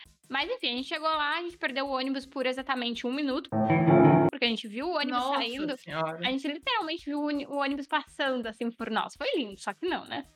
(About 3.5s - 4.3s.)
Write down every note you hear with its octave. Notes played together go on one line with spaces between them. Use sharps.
A2
E3
D#3 F3 A3 C#4 E4
D#3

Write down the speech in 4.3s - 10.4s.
porque a gente viu o ônibus Nossa saindo. Senhora. A gente literalmente viu o ônibus passando assim por nós. Foi lindo, só que não, né?